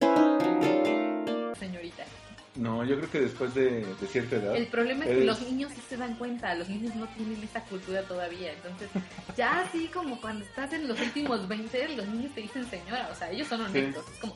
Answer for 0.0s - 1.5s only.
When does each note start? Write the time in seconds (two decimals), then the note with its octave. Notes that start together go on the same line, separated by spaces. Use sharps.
0.01 C#4 E4 B4 C5
0.16 D#4
0.40 F3 F#3
0.61 G3 F4 A4 A#4
0.85 A3 A#4 F5
1.27 A#3 D5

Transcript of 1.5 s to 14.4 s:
señorita. no yo creo que después de, de cierta edad El problema es que eres- los niños sí se dan cuenta, los niños no tienen esa cultura todavía. Entonces, ya así como cuando estás en los últimos 20, los niños te dicen señora. O sea, ellos son honestos, es como